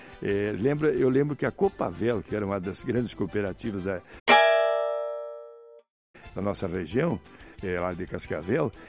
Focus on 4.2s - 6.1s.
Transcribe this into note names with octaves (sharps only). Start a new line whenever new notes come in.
A#4 D5 E5 G#5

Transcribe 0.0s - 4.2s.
É, lembra, eu lembro que a Copavel, que era uma das grandes cooperativas da,